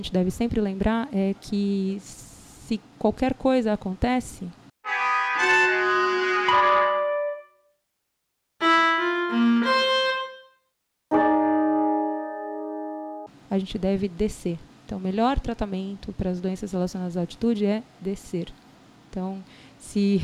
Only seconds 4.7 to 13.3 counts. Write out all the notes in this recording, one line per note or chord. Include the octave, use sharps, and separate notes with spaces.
B3 G4 G#4
F#4 C5 F#5 A5 F#6
G#3
D5 B5
E4
F4
A#3
C5
D#4 G#4 D5